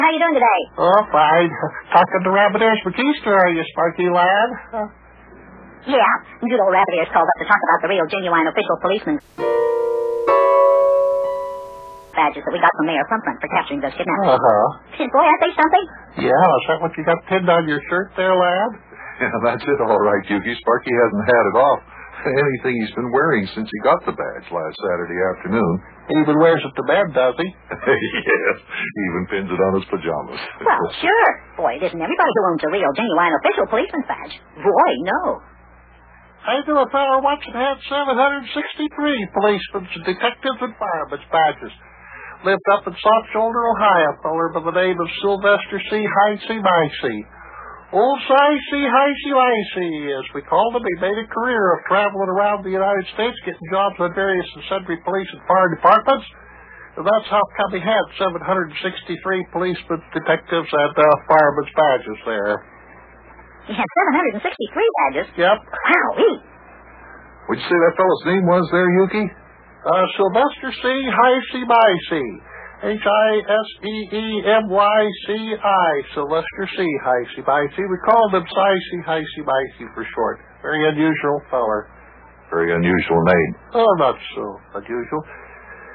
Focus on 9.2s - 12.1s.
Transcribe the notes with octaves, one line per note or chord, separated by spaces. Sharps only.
F4 A#4 B4 D5
G4 C#5 E5 A5 B5 C#6
B5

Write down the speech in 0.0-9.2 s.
How you doing today? Oh, fine. Talking to Rabbit Ears McKeester, are you, Sparky lad? Huh? Yeah, good old Rabbit Ears called up to talk about the real, genuine, official policeman's